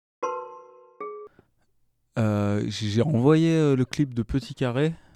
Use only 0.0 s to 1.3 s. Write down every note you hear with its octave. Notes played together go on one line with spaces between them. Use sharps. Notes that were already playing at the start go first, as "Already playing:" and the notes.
F#4 A#4 B4 A5 C6
G#4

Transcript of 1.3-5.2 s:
Euh, j'ai renvoyé euh, le clip de Petit Carré